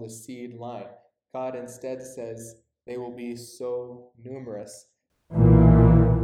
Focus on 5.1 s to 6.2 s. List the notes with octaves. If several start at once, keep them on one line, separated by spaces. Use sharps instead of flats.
B1 A#2 E3